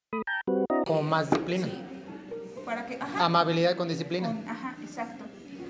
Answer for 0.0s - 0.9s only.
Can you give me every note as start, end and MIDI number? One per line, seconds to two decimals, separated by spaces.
0.13 0.22 57
0.13 0.22 83
0.13 0.22 87
0.27 0.41 79
0.27 0.41 81
0.27 0.41 82
0.27 0.41 91
0.47 0.65 55
0.47 0.65 60
0.47 0.65 66
0.47 0.65 71
0.70 0.84 60
0.70 0.84 62
0.70 0.84 64
0.70 0.84 66
0.70 0.84 75
0.70 0.84 82